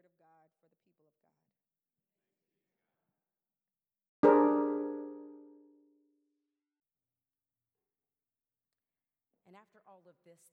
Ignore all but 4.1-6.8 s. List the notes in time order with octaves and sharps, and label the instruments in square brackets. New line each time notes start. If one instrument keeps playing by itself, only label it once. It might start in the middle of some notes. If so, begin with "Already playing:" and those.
[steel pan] D4 G4 G#4 A#4 C5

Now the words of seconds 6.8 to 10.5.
And after all of this